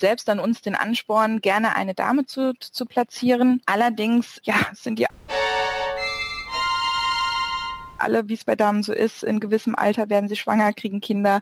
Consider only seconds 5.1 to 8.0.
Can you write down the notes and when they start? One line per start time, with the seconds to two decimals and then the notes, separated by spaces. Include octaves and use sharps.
5.30 A4 C#5 D5 F#5 A#5
5.99 D6 E6 C7
6.48 A#5 C6 F6